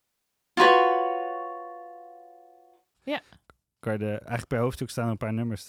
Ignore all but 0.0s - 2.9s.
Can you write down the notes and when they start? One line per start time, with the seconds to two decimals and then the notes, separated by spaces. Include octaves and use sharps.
0.57 F4 F#4 B4 C#5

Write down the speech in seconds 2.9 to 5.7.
Ja. Kan je de, eigenlijk per hoofdstuk staan een paar nummers.